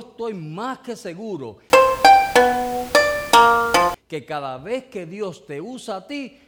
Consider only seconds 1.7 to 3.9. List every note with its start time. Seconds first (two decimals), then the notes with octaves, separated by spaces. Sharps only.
1.73 C5
2.05 G5
2.35 B3
2.95 D5
3.33 A#3
3.74 F3